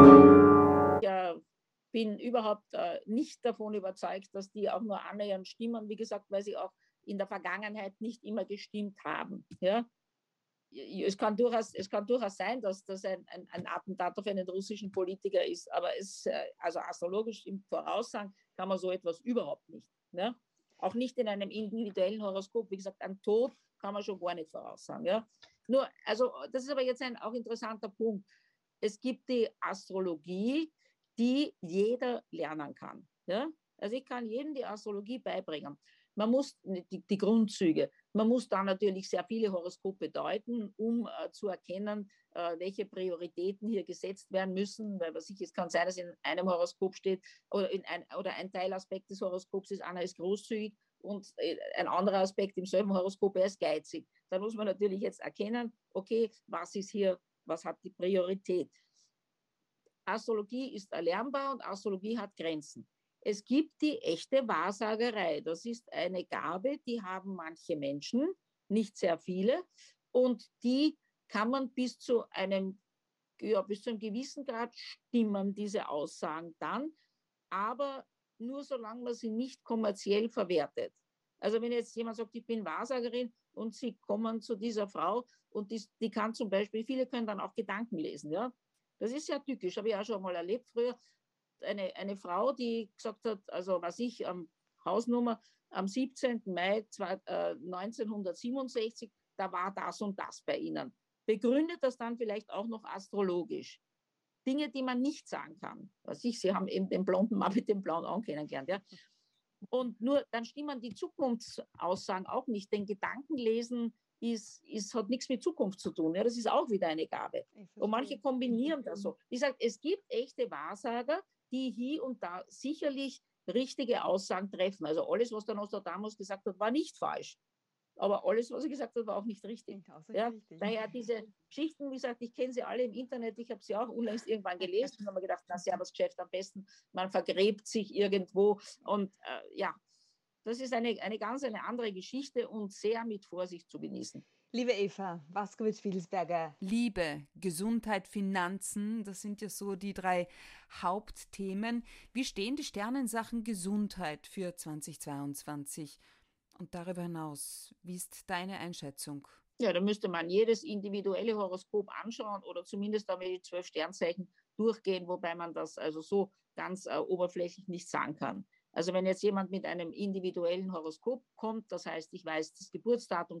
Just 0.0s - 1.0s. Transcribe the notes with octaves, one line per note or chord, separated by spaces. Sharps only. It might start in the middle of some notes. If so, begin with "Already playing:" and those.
Already playing: F#2 D3 G#3 C#4 D6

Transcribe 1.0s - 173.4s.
äh, bin überhaupt äh, nicht davon überzeugt, dass die auch nur annähernd stimmen. Wie gesagt, weil sie auch in der Vergangenheit nicht immer gestimmt haben. Ja? Es kann durchaus, es kann durchaus sein, dass das ein, ein, ein, Attentat auf einen russischen Politiker ist, aber es, äh, also astrologisch im Voraussagen kann man so etwas überhaupt nicht. Ne? Auch nicht in einem individuellen Horoskop. Wie gesagt, ein Tod kann man schon gar nicht voraussagen. Ja? Nur, also das ist aber jetzt ein auch interessanter Punkt. Es gibt die Astrologie, die jeder lernen kann. Ja? Also ich kann jedem die Astrologie beibringen. Man muss die, die Grundzüge, man muss da natürlich sehr viele Horoskope deuten, um äh, zu erkennen, äh, welche Prioritäten hier gesetzt werden müssen, weil was ich, es kann sein, dass in einem Horoskop steht oder, in ein, oder ein Teilaspekt des Horoskops ist, einer ist großzügig und äh, ein anderer Aspekt im selben Horoskop, er ist geizig. Dann muss man natürlich jetzt erkennen, okay, was ist hier, was hat die Priorität. Astrologie ist erlernbar und Astrologie hat Grenzen. Es gibt die echte Wahrsagerei. Das ist eine Gabe, die haben manche Menschen, nicht sehr viele, und die kann man bis zu einem, ja, bis zu einem gewissen Grad stimmen, diese Aussagen dann, aber nur solange man sie nicht kommerziell verwertet. Also wenn jetzt jemand sagt, ich bin Wahrsagerin und Sie kommen zu dieser Frau und die, die kann zum Beispiel, viele können dann auch Gedanken lesen, ja. Das ist ja tückisch, habe ich auch schon mal erlebt früher eine, eine Frau, die gesagt hat, also was ich am Hausnummer am 17. Mai 1967, äh, da war das und das bei Ihnen. Begründet das dann vielleicht auch noch astrologisch. Dinge, die man nicht sagen kann. Was ich, Sie haben eben den blonden Mann mit dem blauen Augen kennengelernt. Ja? Und nur dann stimmen die Zukunftsaussagen auch nicht. Denn Gedankenlesen ist, ist, hat nichts mit Zukunft zu tun. Ja? Das ist auch wieder eine Gabe. Und manche kombinieren das so. Wie gesagt, es gibt echte Wahrsager, die hier und da sicherlich richtige Aussagen treffen. Also alles, was der Nostradamus gesagt hat, war nicht falsch. aber alles, was er gesagt hat, war auch nicht richtig. Ja? Richtig. Daher diese Geschichten, wie gesagt, ich kenne sie alle im Internet, ich habe sie auch unlängst irgendwann gelesen und habe mir gedacht, na, Servus-Geschäft am besten, man vergräbt sich irgendwo und äh, ja, das ist eine, eine ganz eine andere Geschichte und sehr mit Vorsicht zu genießen. Liebe Eva, Waskowitz-Fiedelsberger. Liebe, Gesundheit, Finanzen, das sind ja so die drei Hauptthemen. Wie stehen die Sterne in Sachen Gesundheit für 2022? Und darüber hinaus, wie ist deine Einschätzung? Ja, da müsste man jedes individuelle Horoskop anschauen oder zumindest einmal die zwölf Sternzeichen durchgehen, wobei man das also so ganz äh, oberflächlich nicht sagen kann. Also wenn jetzt jemand mit einem individuellen Horoskop kommt, das heißt, ich weiß das Geburtsdatum,